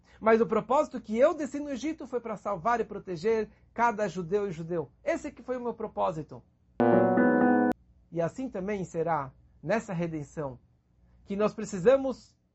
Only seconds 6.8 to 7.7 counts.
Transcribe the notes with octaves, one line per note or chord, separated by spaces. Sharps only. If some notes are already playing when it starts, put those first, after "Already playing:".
Already playing: A#2 B3
F#3
G#2 B3
B3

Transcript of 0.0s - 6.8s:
Mas o propósito que eu desci no Egito foi para salvar e proteger cada judeu e judeu. Esse que foi o meu propósito.